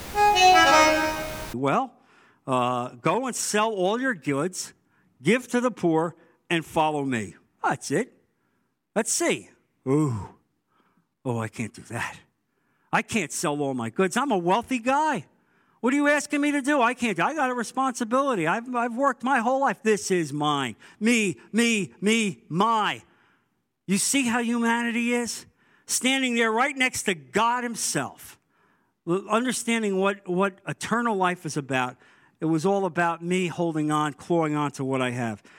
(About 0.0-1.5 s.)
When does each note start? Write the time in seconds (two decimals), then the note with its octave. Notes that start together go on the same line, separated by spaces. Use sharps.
0.15 G#4
0.33 F#4
0.54 E4
0.65 C#4
0.72 D#4